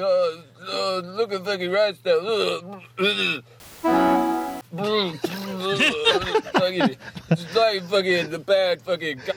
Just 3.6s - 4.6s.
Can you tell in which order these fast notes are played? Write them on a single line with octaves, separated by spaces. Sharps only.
E4 B3 F#3 C#4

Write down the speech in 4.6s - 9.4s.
Fucking, it's like fucking the bad fucking